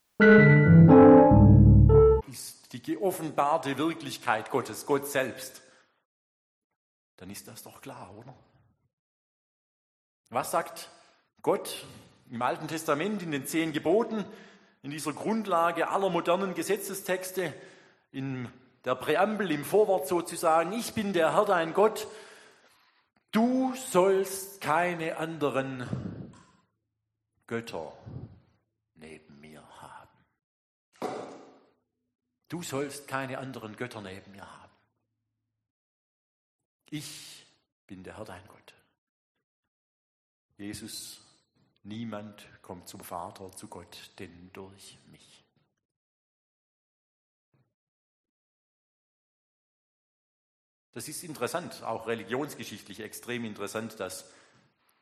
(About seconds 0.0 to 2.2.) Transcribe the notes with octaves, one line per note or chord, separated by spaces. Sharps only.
G#3 A4 F6 F#6 B6
D3
G2 E3
C4 D4 A4 C5 D5 G#5
C2 G#2 C#3
A4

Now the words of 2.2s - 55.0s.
ist, die geoffenbarte Wirklichkeit Gottes, Gott selbst, dann ist das doch klar, oder? Was sagt Gott im Alten Testament in den zehn Geboten, in dieser Grundlage aller modernen Gesetzestexte, in der Präambel, im Vorwort sozusagen, ich bin der Herr dein Gott, du sollst keine anderen Götter neben Du sollst keine anderen Götter neben mir haben. Ich bin der Herr dein Gott. Jesus, niemand kommt zum Vater, zu Gott, denn durch mich. Das ist interessant, auch religionsgeschichtlich extrem interessant, dass